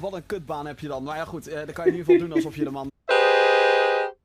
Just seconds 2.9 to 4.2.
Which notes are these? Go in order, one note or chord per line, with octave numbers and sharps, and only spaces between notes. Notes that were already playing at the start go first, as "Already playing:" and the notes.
G4 G#4 B4 C5 D#5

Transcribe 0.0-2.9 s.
Wat een kutbaan heb je dan. Maar ja goed, eh, dan kan je in ieder geval doen alsof je de man